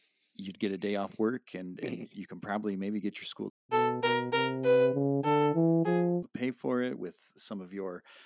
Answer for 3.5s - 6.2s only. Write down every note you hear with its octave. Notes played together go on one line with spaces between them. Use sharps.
B2 A4
B2 A#4
C3 A#4
B4
C#3
D3 A4
E3
F3 G#4